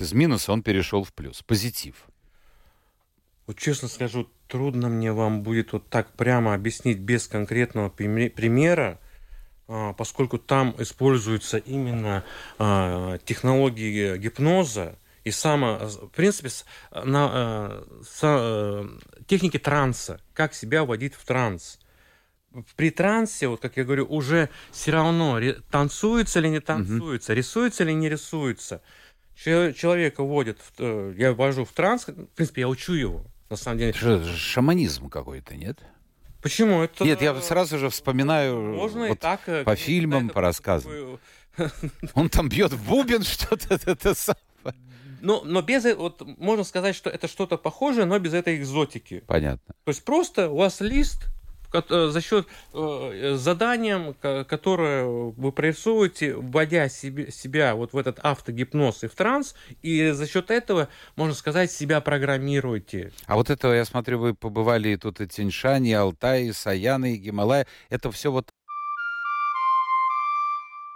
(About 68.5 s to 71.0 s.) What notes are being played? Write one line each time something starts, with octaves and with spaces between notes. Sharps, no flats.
D6
F6
D6
C6
C6
D6